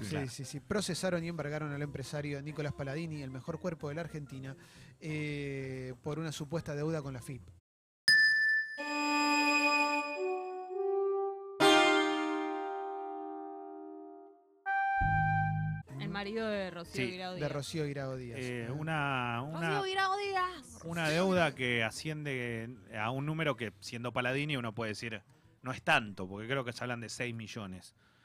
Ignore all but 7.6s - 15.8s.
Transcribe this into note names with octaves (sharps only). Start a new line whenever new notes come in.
A6
D4 D#7
F#4
G4
D#4 F4 G4
G5
G#1 D#3